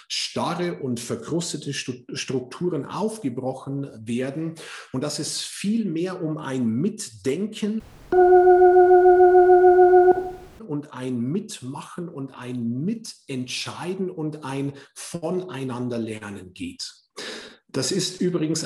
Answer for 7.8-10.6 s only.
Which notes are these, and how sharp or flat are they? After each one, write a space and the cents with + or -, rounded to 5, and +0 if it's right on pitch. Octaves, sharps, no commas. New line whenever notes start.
F#4 -35